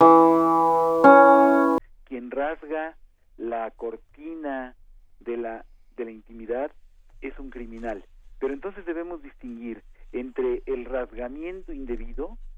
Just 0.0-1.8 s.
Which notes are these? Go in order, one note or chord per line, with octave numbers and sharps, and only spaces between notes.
E3
C#4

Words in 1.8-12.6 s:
Quien rasga la cortina de la, de la intimidad es un criminal. Pero entonces debemos distinguir entre el rasgamiento indebido